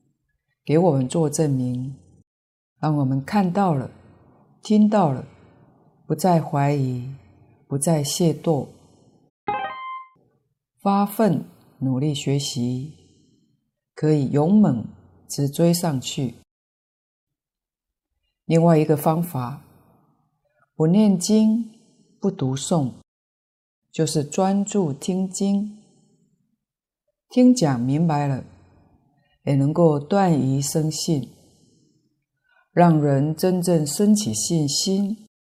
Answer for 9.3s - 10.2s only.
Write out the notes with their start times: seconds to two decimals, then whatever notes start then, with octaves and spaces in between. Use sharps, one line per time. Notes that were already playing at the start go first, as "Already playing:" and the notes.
9.48 G#4
9.54 C5
9.59 G5
9.64 D#5
9.70 C6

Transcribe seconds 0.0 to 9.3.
给我们做证明，让我们看到了，听到了，不再怀疑，不再懈怠，